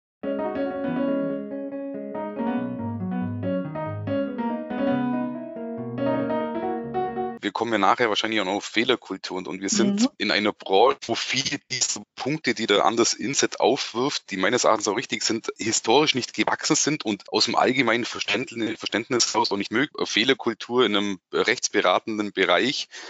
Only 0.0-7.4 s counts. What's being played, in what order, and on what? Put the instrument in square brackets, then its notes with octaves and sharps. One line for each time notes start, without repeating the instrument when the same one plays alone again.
[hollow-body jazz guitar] G#3 [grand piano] C#4
[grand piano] D#4
[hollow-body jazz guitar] F#4
[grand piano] C#4
[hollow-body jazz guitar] F#4
[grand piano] C#4
[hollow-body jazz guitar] E3 [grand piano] B3
[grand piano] C#4
[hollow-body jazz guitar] G#3
G#3
C#4
C#4
G#3
[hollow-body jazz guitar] G#3 [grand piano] D#4
[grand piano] A#3 [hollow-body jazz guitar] C#4
[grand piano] B3
[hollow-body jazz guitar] B1
[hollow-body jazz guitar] G#2 [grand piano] A#3
[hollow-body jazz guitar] F#3
[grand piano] B3
[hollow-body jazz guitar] G#2
[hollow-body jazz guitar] F#3 [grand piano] C#4
[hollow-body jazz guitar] D#3
[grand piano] D#4
[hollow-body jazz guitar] G#2
[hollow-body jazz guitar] G#3 [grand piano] C#4
[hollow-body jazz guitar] B3
[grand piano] A#3
[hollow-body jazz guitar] D#4
[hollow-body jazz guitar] G#3 [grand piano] B3
[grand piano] C#4
[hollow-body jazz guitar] C#3 [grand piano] B3
[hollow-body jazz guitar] D#4
E4
A#3
B2
[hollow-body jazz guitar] A#3 [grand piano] C#4
[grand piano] D#4
C#4
[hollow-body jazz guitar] A#3
[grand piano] D#4
[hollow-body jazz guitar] A#4
[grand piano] E4
[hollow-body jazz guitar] A#3 [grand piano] F#4
[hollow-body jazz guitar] C#2
[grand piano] F#4
[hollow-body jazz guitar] A#3
[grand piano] F#4